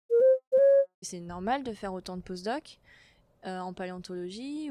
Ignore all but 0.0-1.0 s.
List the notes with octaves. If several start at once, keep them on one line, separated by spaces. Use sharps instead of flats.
A#4
C5
C5
C#5